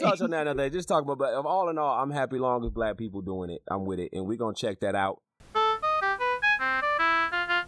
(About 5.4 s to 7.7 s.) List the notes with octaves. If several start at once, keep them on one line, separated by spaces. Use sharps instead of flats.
A4
D#5
G4
B4
G#5
C4
D5
E4
F4
F4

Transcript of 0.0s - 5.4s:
touch on that another day. Just talk about but all in all, I'm happy long as black people doing it. I'm with it. And we're gonna check that out